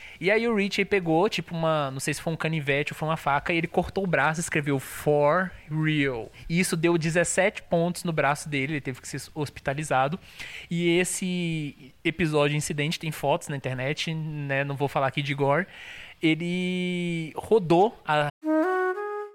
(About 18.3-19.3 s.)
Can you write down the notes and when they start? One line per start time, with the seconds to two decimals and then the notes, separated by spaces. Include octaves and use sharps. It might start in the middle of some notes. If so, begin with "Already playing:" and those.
18.44 D#4
18.64 F#4
18.95 G#4